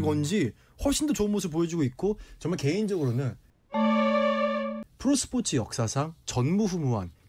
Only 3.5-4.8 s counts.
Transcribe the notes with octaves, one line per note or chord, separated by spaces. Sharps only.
A3 C#5 D5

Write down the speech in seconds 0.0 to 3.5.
건지 훨씬 더 좋은 모습 보여주고 있고 정말 개인적으로는